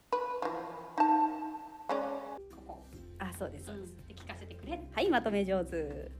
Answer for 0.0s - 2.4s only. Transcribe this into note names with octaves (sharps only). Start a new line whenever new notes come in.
B4
E3 F3
D#4 A5
G#3 C#4 D5